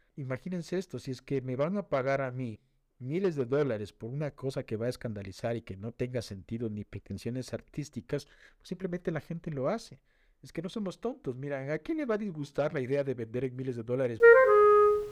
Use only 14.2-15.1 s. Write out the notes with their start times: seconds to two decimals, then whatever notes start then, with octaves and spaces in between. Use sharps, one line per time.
14.22 A#4
14.34 C5
14.46 G#4